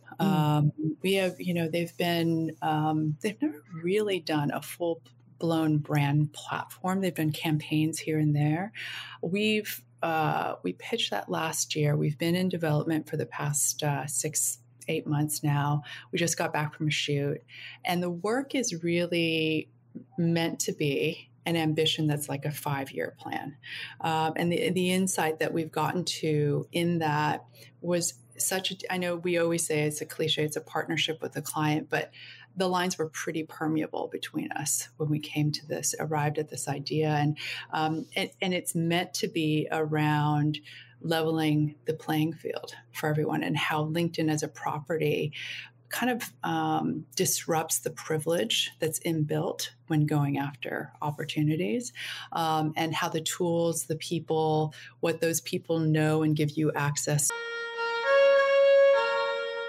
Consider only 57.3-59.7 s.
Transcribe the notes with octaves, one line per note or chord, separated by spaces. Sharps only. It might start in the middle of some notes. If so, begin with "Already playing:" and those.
Already playing: A#4
A#4
C#5
C#5
A#4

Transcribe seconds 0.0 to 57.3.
Mm. Um, we have you know they've been um, they've never really done a full blown brand platform. They've done campaigns here and there. We've uh, we pitched that last year. We've been in development for the past uh, six eight months now. We just got back from a shoot, and the work is really meant to be an ambition that's like a five year plan. Um, and the, the insight that we've gotten to in that was such a, I know we always say it's a cliche, it's a partnership with the client, but the lines were pretty permeable between us when we came to this, arrived at this idea. And, um, and, and it's meant to be around leveling the playing field for everyone and how LinkedIn as a property kind of um, disrupts the privilege that's inbuilt when going after opportunities um, and how the tools, the people, what those people know and give you access